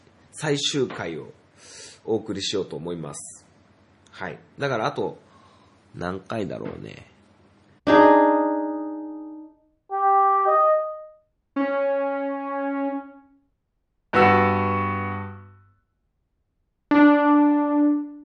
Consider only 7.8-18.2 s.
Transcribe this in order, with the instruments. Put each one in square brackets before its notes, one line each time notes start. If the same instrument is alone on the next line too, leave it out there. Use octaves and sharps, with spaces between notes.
[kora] D4 D#4 G#4
[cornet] G4
D#5
[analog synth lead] C#4
[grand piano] G2 B3 F#4 C#6 E6
[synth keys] D4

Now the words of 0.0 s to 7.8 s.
最終回をお送りしようと思います。はい。だからあと、何回だろうね。